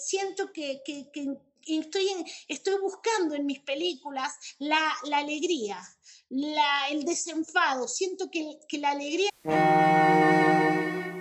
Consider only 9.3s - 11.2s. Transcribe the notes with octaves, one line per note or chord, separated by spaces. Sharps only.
D#3 F3 F#4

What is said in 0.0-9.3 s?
siento que, estoy, estoy buscando en mis películas la, alegría, la, el desenfado, siento que, que la alegría